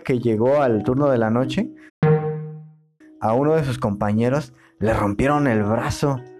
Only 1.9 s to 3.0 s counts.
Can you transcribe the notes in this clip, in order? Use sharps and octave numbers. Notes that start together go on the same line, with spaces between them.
D#3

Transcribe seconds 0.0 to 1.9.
que llegó al turno de la noche,